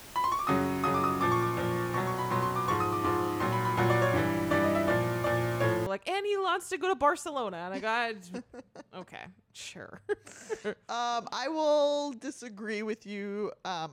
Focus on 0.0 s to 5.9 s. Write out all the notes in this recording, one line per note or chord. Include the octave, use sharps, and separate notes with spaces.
B5
C6
C#6
D6
F#2 C#3 F#3 D#6
F#2 C#3 F#3 D#6
D6
D#6
A#2 F3 D6
C#6
D6
A#2 F3
B2 F#3 C#6
C#6
B5
B2 F#3 C6
C6
D6
G#2 F3 C#6
D#6
D6
G#2 F3 D6
A#2 F#3 C6
B5
B5
A#2 F#3 F#5
D5
C#5
G2 E3 G3
G2 E3 G3 D5
D#5
E5
A#2 F3 D5
A#2 F3 D5
A2 F3 C#5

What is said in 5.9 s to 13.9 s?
like, and he wants to go to Barcelona, and I got okay, sure. Um, I will disagree with you. Um,